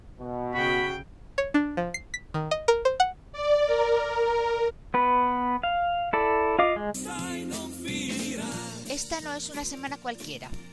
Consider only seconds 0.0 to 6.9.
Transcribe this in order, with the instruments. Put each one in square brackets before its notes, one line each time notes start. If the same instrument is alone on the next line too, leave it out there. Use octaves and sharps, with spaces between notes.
[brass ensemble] B2
[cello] C#3 G5 [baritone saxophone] F#4 [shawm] B5
[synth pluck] C#5
D4
F3
C7
B6
D#3
D#5
A#4
C5
F#5
[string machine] D5
A#4
[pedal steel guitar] B3 B4
F5
E4 A4 D5
F4 D#5 F5 D6
G#3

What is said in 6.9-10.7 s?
sai non finirá. Esta no es una semana cualquiera,